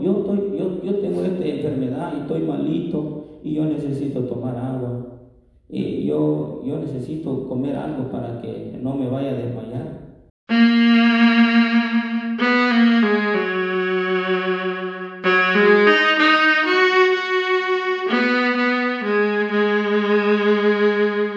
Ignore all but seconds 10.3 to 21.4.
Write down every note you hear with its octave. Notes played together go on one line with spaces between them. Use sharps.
A#3
B3
A#3
G#3
F#3
F#3
G#3
D#4
D#4
F#4
F#4
B3
B3
G#3
G#3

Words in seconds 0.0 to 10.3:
yo, estoy, yo, yo tengo esta enfermedad y estoy malito y yo necesito tomar agua y yo, yo necesito comer algo para que no me vaya a desmayar.